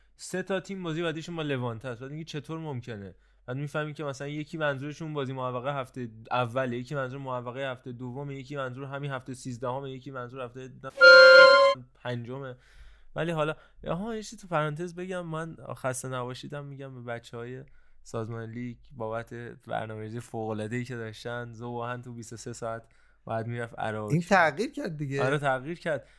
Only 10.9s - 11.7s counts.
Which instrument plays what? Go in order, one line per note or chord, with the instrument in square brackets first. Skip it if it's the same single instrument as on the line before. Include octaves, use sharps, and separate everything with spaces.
[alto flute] C5 [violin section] C#5 C6 [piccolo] F6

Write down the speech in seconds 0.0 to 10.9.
سه تا تیم بازی بعدیشون با لوانت است. بعد میگی چطور ممکنه؟ بعد می‌فهمی که مثلا یکی منظورشون بازی موفقه هفته اول یکی منظور موفقه هفته دوم یکی منظور همین هفته 13 همه یکی منظور هفته